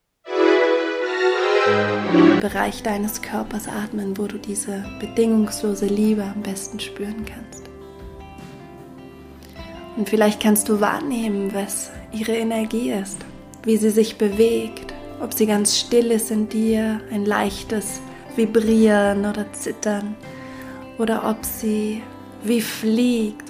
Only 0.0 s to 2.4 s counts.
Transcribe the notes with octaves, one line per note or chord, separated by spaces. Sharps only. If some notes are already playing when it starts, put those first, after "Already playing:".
E4 F#4 G#4 B4 D5 E5
B4
F#4 A5 F6 A#6
G#4 B4 C5 D#5 G5 E6
G#2
F3 D4 E4 F#4 G4 C#5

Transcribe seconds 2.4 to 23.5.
Bereich deines Körpers atmen, wo du diese bedingungslose Liebe am besten spüren kannst. Und vielleicht kannst du wahrnehmen, was ihre Energie ist, wie sie sich bewegt, ob sie ganz still ist in dir, ein leichtes Vibrieren oder Zittern, oder ob sie wie fliegt